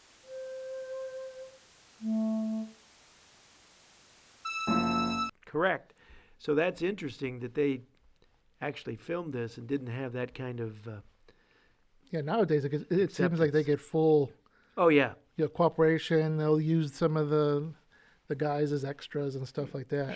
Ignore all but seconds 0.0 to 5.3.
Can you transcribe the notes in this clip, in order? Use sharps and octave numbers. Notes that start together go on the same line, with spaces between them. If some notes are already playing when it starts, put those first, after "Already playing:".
C5
A3
E6
F#1 F3